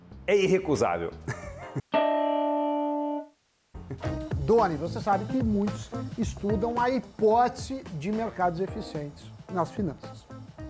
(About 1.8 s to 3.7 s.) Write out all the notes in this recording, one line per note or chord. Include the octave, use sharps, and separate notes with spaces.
D4 D#5 E5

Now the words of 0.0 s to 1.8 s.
é irrecusável.